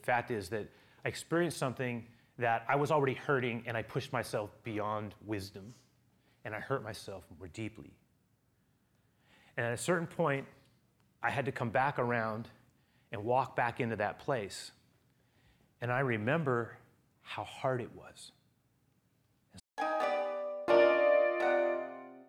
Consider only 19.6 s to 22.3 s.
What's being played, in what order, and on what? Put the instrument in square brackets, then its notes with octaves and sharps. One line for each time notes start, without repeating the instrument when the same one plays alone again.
[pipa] D#4 G5 G#5
B3 G4 D5
[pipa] C#4 D4 A#4 [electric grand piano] F4 D5 D#5
[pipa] C3 F#5